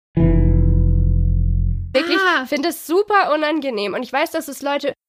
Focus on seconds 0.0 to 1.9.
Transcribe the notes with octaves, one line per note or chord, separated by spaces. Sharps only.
F1 E3